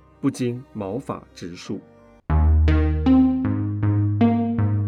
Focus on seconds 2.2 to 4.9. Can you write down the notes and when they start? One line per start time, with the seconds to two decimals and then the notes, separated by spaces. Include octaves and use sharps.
2.30 D#2
2.68 D#3
3.06 C4
3.45 G#2
3.83 G#2
4.21 A#3
4.58 G#2